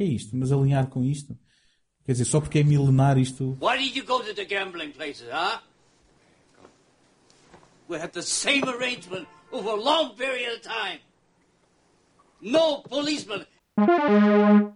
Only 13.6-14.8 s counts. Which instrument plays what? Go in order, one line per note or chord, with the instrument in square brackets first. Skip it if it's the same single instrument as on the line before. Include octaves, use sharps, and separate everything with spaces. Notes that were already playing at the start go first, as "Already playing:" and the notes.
[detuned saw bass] G#3
F4
D4
G#3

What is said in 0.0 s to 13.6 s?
isto? Mas alinhar com isto? Quer dizer, só porque é milenar isto... Why did you go to the gambling places, huh? We had the same arrangement over a long period of time. No policeman